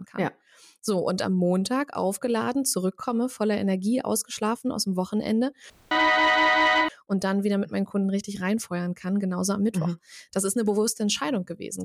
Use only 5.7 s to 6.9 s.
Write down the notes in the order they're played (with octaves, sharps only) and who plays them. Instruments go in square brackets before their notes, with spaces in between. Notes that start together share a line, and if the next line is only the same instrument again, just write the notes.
[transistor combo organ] D#4 F#5 B5